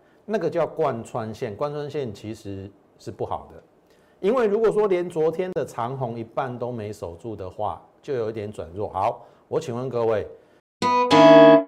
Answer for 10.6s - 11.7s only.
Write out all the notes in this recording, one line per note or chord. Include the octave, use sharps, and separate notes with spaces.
B3
D#3 A#3 C#4 D4 E4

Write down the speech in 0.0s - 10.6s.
那个叫贯穿线。贯穿线其实。是不好的，因为如果说连昨天的长红一半都没守住的话，就有一点转弱。好，我请问各位，